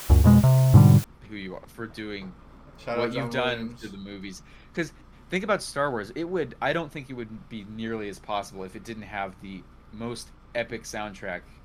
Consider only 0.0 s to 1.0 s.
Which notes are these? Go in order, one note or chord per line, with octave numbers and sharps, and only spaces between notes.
C#2 F#2
F2 B2 G#3
C3
G#2 B2 D3 G3